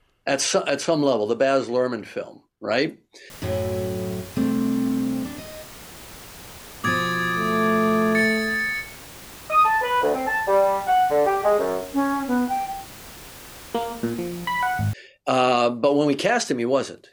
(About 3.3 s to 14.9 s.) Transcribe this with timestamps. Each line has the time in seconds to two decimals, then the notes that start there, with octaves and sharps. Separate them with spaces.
3.42 F#2 A2 F#3 A3 C#4 E4
4.36 C3 G3 A3 C4 D4
5.25 D4
5.38 D#5
6.84 B2 F3 D6 D#6 G#6 A6
7.36 A3
8.15 A6 C#7
9.50 D#6
9.64 A5
9.81 B4
10.02 D2
10.13 C4
10.27 A5
10.47 G3
10.87 F#5
11.10 D3
11.26 G4
11.44 G#3
11.59 F#2
11.94 C#4
12.28 B3
12.49 G5
13.75 A#3
14.03 A#2
14.19 F3
14.47 B5
14.63 F#5
14.79 G#1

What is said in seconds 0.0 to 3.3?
at some, at some level. The Baz Luhrmann film, right?